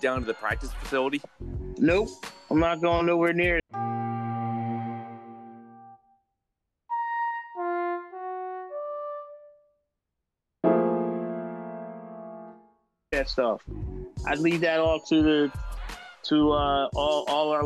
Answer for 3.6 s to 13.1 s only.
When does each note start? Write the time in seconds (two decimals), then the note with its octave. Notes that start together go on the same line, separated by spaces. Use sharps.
3.73 A#2 G4
6.91 A#5
7.57 F4
8.13 F#4
8.72 D5
10.64 F3 A3 A#3 E4 G#4